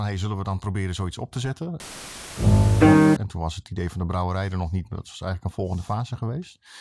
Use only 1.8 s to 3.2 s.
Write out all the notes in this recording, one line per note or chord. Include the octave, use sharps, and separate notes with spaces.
G#1 F2
D#3 G3 C#4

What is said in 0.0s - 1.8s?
hey, zullen we dan proberen zoiets op te zetten?